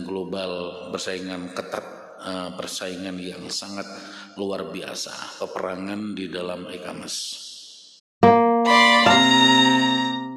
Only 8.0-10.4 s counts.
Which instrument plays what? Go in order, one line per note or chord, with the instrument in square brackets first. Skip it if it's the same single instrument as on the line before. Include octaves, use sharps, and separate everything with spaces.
[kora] A#3
[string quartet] D5 B5 C6
[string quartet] C3 A#5 [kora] F5